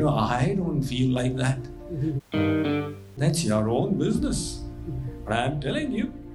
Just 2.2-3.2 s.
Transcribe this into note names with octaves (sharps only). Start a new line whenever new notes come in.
G2 D#3
D3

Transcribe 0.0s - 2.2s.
know, I don't feel like that. Mm-hmm.